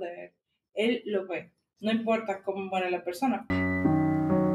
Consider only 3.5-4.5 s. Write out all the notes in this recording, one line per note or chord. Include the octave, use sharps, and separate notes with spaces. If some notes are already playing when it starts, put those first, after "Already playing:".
Already playing: F#2 B6
D#3
F#3